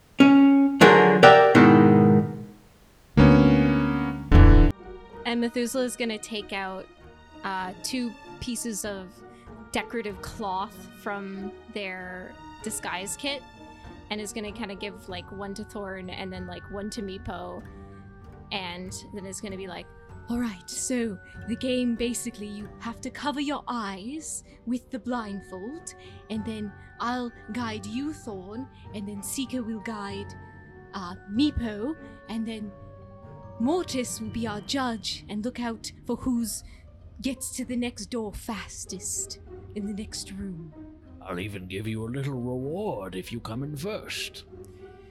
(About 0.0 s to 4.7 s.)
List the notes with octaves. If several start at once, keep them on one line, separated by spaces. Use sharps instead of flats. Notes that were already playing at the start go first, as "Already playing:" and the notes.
C#4
D3 F3 F#3 G#4 A#4
G4 A#4 D5 E5 F#5 G5
G#2 B2 D#3 E4
D2 G#3 A#3 B3 C#4
D1 A1 F2 D3 E3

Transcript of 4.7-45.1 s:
And Methuselah is gonna take out uh, two pieces of decorative cloth from their disguise kit, and is gonna kind of give like one to Thorn and then like one to Meepo, and then is gonna be like, Alright, so the game basically you have to cover your eyes with the blindfold, and then I'll guide you, Thorn, and then Seeker will guide uh, Meepo, and then Mortis will be our judge and look out for who's gets to the next door fastest in the next room. I'll even give you a little reward if you come in first.